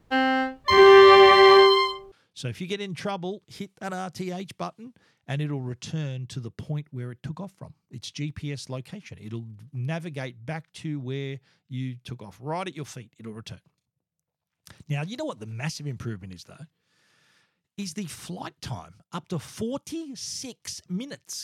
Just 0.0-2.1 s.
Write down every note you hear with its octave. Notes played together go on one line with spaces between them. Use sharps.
C4
G4 D5 C6